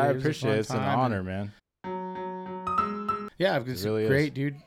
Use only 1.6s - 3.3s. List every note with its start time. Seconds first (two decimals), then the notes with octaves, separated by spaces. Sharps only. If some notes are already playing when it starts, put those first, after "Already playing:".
1.84 F#3
2.15 F#3
2.46 F#3
2.67 D#6
2.78 G#3 E6
3.09 G#3 E6